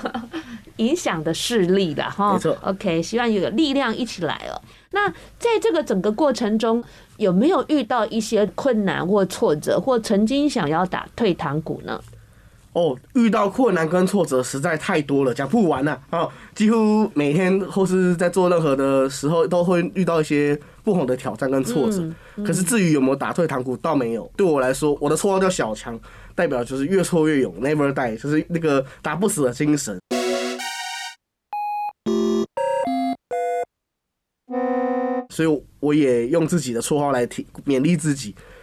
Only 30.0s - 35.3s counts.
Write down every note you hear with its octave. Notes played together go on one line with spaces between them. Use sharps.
B3 F#4 C#5 E5 F5
F#5 G5 A#5
G#5
A3 F4 G4
C5 C#5 A#5
C4 F5
B4 F5
B3 C4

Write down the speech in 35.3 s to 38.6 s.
所以我也用自己的绰号来提勉励自己。